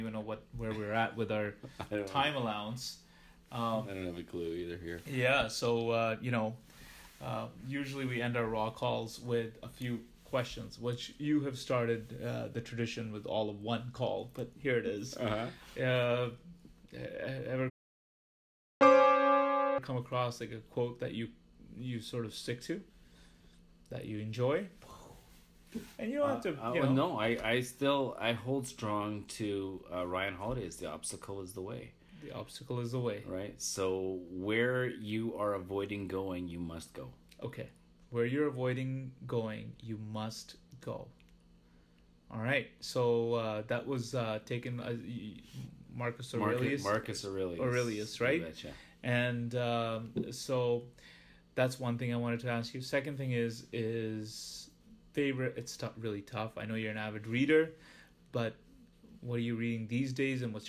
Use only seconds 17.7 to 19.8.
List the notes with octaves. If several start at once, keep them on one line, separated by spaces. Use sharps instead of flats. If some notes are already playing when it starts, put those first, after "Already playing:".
C#4 C5 D6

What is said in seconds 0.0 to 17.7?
even know what where we're at with our time allowance um, I don't have a clue either here. yeah, so uh, you know, uh, usually we end our raw calls with a few questions, which you have started uh, the tradition with all of one call, but here it is. Uh-huh. Uh, ever